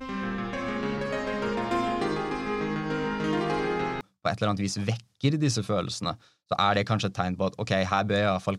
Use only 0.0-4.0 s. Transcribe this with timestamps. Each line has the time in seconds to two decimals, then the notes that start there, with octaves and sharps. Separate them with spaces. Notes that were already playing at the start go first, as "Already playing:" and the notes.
Already playing: C4 C5
0.09 G3
0.23 A#2
0.38 A#2
0.53 C4 C#5
0.68 G#3
0.83 C#3
0.98 C#3 C#5
1.12 C4 D#5
1.27 G#3 C5
1.42 A#2 A#4
1.57 A#2 F4
1.71 C4 F4
1.86 G#3
2.01 D#3 G4
2.16 D#3 G#4
2.31 C4 G#4
2.46 G#3
2.61 D#3
2.76 D#3
2.90 C4 A#4
3.05 G#3
3.20 D#3 D#4
3.33 D#3 F4
3.41 G4
3.50 C4 G#4
3.64 F3
3.79 C3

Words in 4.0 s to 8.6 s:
på et eller annet vis vekker disse følelsene, så er det kanskje et tegn på at ok, her bør jeg i hvert fall